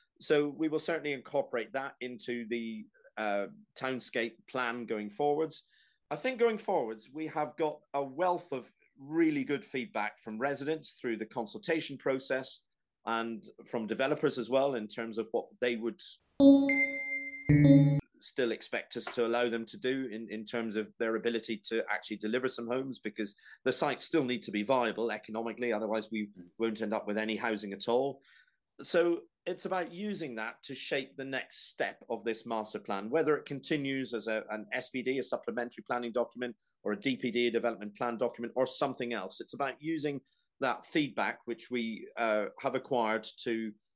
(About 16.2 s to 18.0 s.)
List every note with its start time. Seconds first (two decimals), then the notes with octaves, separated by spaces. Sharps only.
16.40 C#4
16.69 C7
17.49 D3
17.64 C#4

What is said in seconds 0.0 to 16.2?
So we will certainly incorporate that into the uh, townscape plan going forwards. I think going forwards, we have got a wealth of really good feedback from residents through the consultation process and from developers as well in terms of what they would